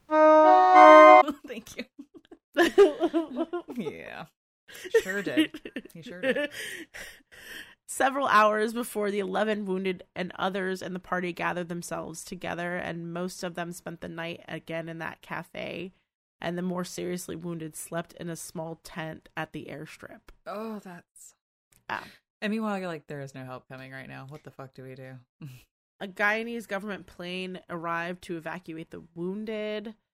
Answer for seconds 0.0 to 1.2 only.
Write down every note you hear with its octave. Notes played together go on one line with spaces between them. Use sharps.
D#4
F#4
D#4 C6
F#4